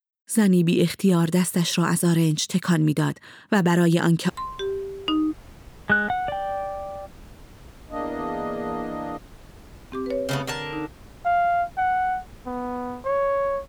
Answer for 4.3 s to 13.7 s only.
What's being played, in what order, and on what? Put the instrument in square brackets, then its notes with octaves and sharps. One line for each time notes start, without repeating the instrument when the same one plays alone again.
[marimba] C6
G4
D#4
[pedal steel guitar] G#3 F#6
F#5
D5 G5
[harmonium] E2 A#3 D4 D#5
[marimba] C4 G4 D6
B4 C#5
[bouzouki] C#3 A3 B3
D3 A#4 A5
[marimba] D#4
[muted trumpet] F5
F#5
B3
C#5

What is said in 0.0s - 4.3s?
زنی بی اختیار دستش را از آرنج تکان می‌داد و برای آنکه